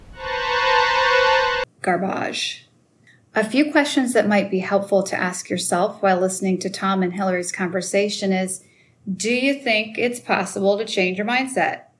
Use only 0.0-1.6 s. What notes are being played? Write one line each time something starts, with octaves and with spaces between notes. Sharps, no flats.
B4 C5 A5 A#5 C#6 F#6